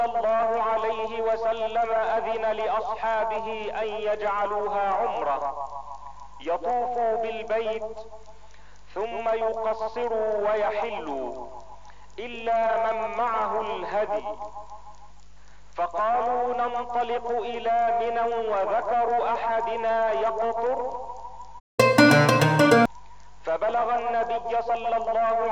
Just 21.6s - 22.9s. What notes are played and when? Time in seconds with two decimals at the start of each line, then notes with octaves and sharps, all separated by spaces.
21.79 C5
21.98 D4
22.11 D3
22.29 C5
22.41 D#3
22.59 D4
22.71 A#3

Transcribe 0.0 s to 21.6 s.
الله عليه وسلم أذن لأصحابه أن يجعلوها عمرة. يطوفوا بالبيت ثم يقصروا ويحلوا إلا من معه الهدي. فقالوا ننطلق إلى منى وذكر أحدنا يقطر.